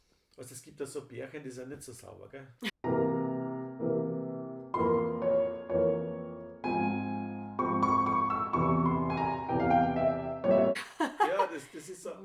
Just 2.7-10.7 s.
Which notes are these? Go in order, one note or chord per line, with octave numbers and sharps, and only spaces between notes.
C3 E3 A#3 A#5
C3 E3 A#3
F2 E3 A#3 C6
C#5
F2 E3 A#3 C#5
G#2 F3 C4 G#5
G#2 F3 C4 C#6
C#6
C#6
E6
E2 C3 E3 C#6
C6
G#5
A#5
E2 C3 E3 G5
F5
G5
E5
A#2 G3 C4 C#5
E5
C#5